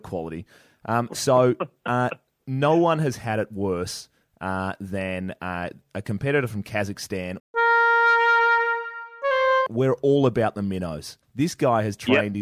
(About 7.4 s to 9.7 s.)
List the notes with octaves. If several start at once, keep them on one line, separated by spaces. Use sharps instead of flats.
A#4
C#5
C5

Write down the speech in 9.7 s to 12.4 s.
We're all about the minnows. This guy has trained Yep.